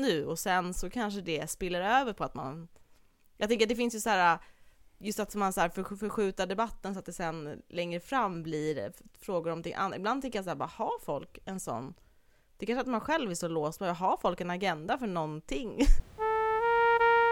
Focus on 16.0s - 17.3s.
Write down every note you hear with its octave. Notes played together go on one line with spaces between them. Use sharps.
A4
A#4
A#4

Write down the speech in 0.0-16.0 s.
nu och sen så kanske det spiller över på att man jag tänker att det finns ju så här just att man så här för, förskjuta debatten så att det sen längre fram blir frågor om det annat. Ibland tänker jag så här, bara har folk en sån det är kanske att man själv är så låst med har folk en agenda för någonting